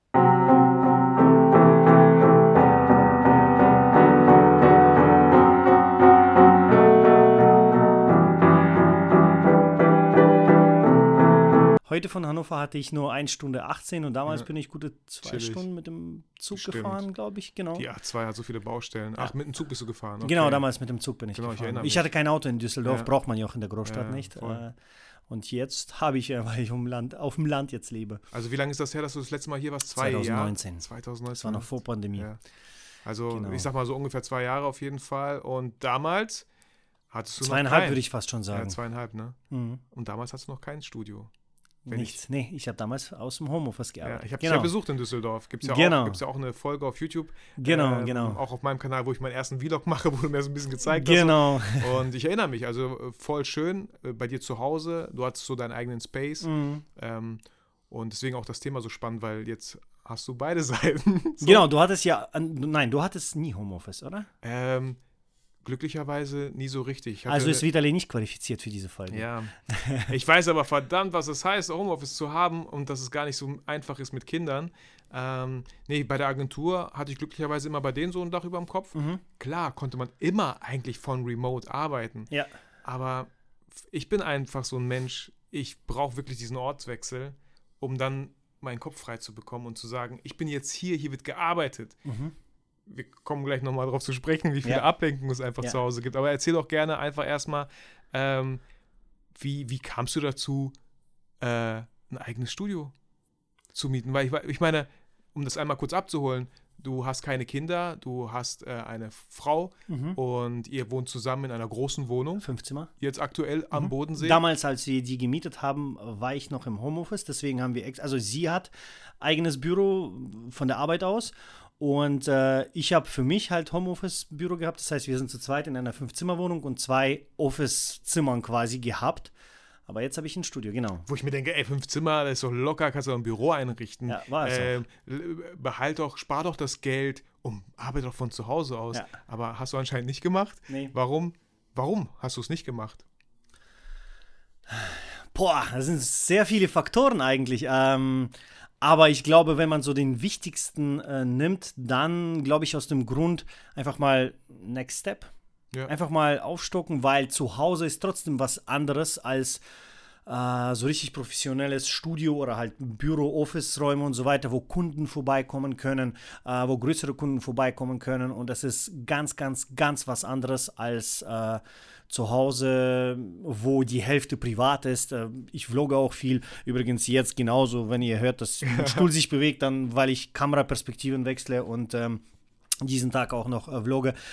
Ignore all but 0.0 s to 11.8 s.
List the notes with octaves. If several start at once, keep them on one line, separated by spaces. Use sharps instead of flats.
C3 F#3 C4
C3 F#3 C4
C3 F#3 C4
C3 E3 A3 C4 G4
C3 E3 A3 C4 G4
C3 E3 A3 C4 G4
C3 E3 A3 C4 G4
E2 C3 G3 B3
E2 C3 G3 B3
E2 C3 G3 B3
E2 C3 G3 B3
E2 D3 F#3 B3 F#4
E2 D3 F#3 B3 F#4
E2 D3 F#3 B3 F#4
E2 D3 F#3 B3 F#4
F#2 F#3 C4 F#4
F#2 F#3 C4 F#4
F#2 F#3 C4 F#4
F#2 F#3 C4 F#4
B2 F#3 A3
B2 F#3 A3
B2 F#3 A3
B2 F#3 A3
F#2 E3 G3
F#2 E3 G3
F#2 E3 G3
F#2 E3 G3
E3 G3 D4 G4 B4
E3 G3 D4 G4 B4
E3 G3 D4 G4 B4
E3 G3 D4 G4 B4
C3 E3 A3
C3 E3 A3
C3 E3 A3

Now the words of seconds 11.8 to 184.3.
Heute von Hannover hatte ich nur 1 Stunde 18 und damals ja. bin ich gute zwei Chillig. Stunden mit dem Zug Stimmt. gefahren, glaube ich. Genau. Die A2 hat so viele Baustellen. Ach, mit dem Zug bist du gefahren. Okay. Genau, damals mit dem Zug bin ich genau, gefahren. Ich, ich, hatte kein Auto in Düsseldorf, ja. braucht man ja auch in der Großstadt nicht. Voll. Äh, und jetzt habe ich, weil ich um Land, auf dem Land jetzt lebe. Also wie lange ist das her, dass du das letzte Mal hier warst? Zwei 2019. Jahre? 2019. Das war noch vor Pandemie. Ja. Also genau. ich sag mal so ungefähr zwei Jahre auf jeden Fall. Und damals hattest du Zweieinhalb würde ich fast schon sagen. Ja, zweieinhalb, ne? Mhm. Und damals hattest du noch kein Studio. Nichts, ich, nee, ich habe damals aus dem Homeoffice gearbeitet. Ja, ich habe genau. dich ja besucht in Düsseldorf. Gibt es ja, genau. Auch, ja auch eine Folge auf YouTube. Genau, ähm, genau. Auch auf meinem Kanal, wo ich meinen ersten Vlog mache, wo du mir so ein bisschen gezeigt genau. hast. Genau. Und ich erinnere mich, also äh, voll schön äh, bei dir zu Hause. Du hattest so deinen eigenen Space. Mhm. Ähm, und deswegen auch das Thema so spannend, weil jetzt hast du beide Seiten. so. Genau, du hattest ja, nein, du hattest nie Homeoffice, oder? Ähm, glücklicherweise nie so richtig. Also ist Vitali nicht qualifiziert für diese Folge. Ja. Ich weiß aber verdammt, was es heißt, Homeoffice zu haben und dass es gar nicht so einfach ist mit Kindern. Ähm, nee, bei der Agentur hatte ich glücklicherweise immer bei denen so ein Dach über dem Kopf. Mhm. Klar, konnte man immer eigentlich von Remote arbeiten. Ja. Aber ich bin einfach so ein Mensch, ich brauche wirklich diesen Ortswechsel, um dann meinen Kopf frei zu bekommen und zu sagen, ich bin jetzt hier, hier wird gearbeitet. Mhm wir kommen gleich nochmal darauf zu sprechen, wie viele ja. Ablenkungen es einfach ja. zu Hause gibt. Aber erzähl doch gerne einfach erstmal, ähm, wie, wie kamst du dazu, äh, ein eigenes Studio zu mieten? Weil ich, ich meine, um das einmal kurz abzuholen, du hast keine Kinder, du hast äh, eine Frau mhm. und ihr wohnt zusammen in einer großen Wohnung. Fünf Zimmer. Jetzt aktuell am mhm. Bodensee. Damals, als wir die gemietet haben, war ich noch im Homeoffice, deswegen haben wir, ex also sie hat eigenes Büro von der Arbeit aus und äh, ich habe für mich halt Homeoffice-Büro gehabt. Das heißt, wir sind zu zweit in einer Fünf-Zimmer-Wohnung und zwei Office-Zimmern quasi gehabt. Aber jetzt habe ich ein Studio, genau. Wo ich mir denke, ey, fünf Zimmer, das ist doch locker, kannst du ein Büro einrichten. Ja, war es äh, Behalt doch, spar doch das Geld und arbeite doch von zu Hause aus. Ja. Aber hast du anscheinend nicht gemacht. Nee. Warum? Warum hast du es nicht gemacht? Boah, das sind sehr viele Faktoren eigentlich. Ähm, aber ich glaube, wenn man so den wichtigsten äh, nimmt, dann glaube ich aus dem Grund einfach mal Next Step. Ja. Einfach mal aufstocken, weil zu Hause ist trotzdem was anderes als äh, so richtig professionelles Studio oder halt Büro, Office-Räume und so weiter, wo Kunden vorbeikommen können, äh, wo größere Kunden vorbeikommen können. Und das ist ganz, ganz, ganz was anderes als äh, zu Hause, wo die Hälfte privat ist. Äh, ich vlogge auch viel. Übrigens jetzt genauso, wenn ihr hört, dass der Stuhl sich bewegt, dann weil ich Kameraperspektiven wechsle und ähm, diesen Tag auch noch äh, vlogge.